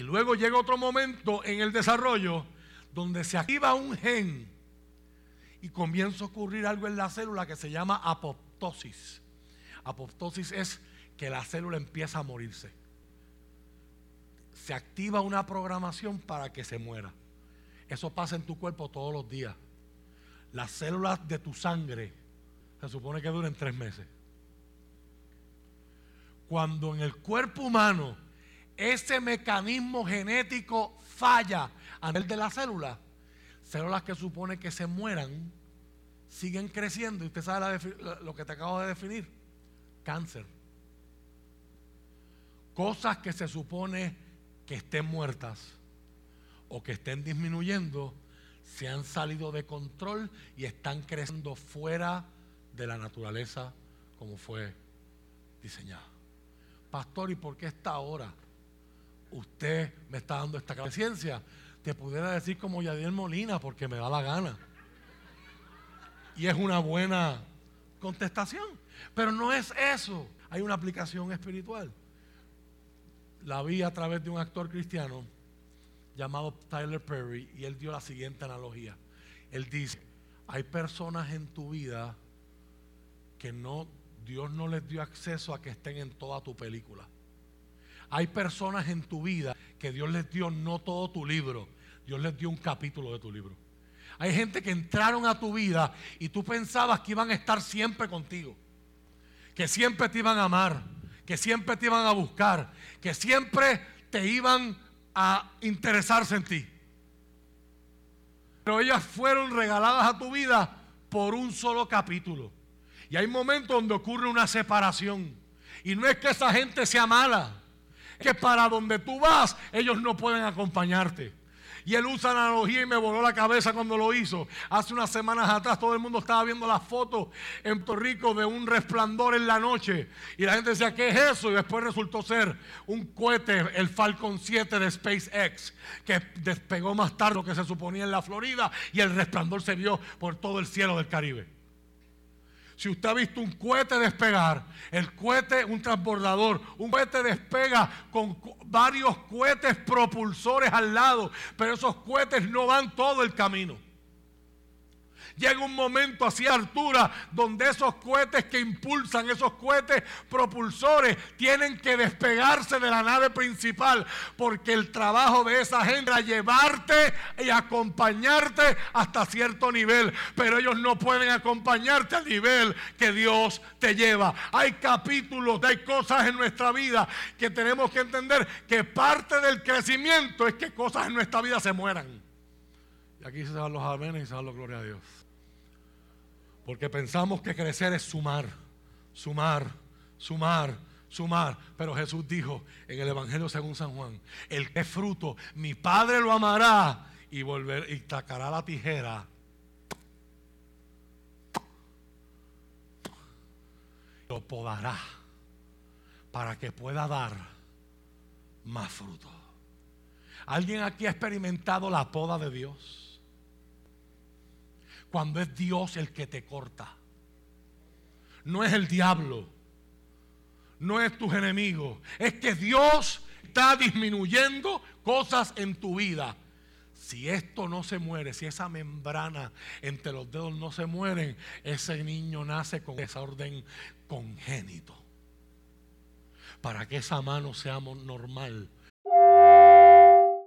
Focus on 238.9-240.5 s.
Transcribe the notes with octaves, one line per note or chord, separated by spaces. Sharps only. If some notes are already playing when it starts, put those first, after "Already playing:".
G4 F5